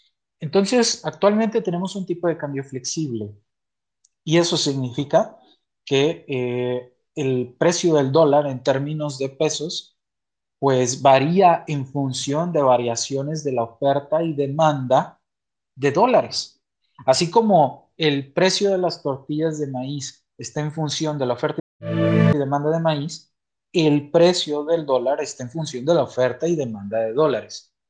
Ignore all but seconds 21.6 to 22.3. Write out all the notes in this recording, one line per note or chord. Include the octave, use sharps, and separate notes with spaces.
A2 E3 A3 D5